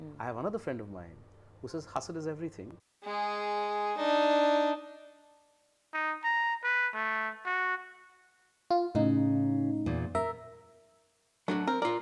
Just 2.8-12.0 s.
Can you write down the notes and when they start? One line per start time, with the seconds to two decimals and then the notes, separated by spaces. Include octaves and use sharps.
3.04 G#3 G#4
3.98 D4 D#4
5.94 D#4
6.24 A#5
6.64 B4
6.94 A3
7.46 F#4
8.71 F4
8.95 A2 C#3 D#4
9.86 E2 A#2
10.15 A#4 E5
11.48 F#3 A3 D4 F#4
11.68 C4 A#4
11.82 F4 A#4 D5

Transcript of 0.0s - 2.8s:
I have another friend of mine who says hustle is everything.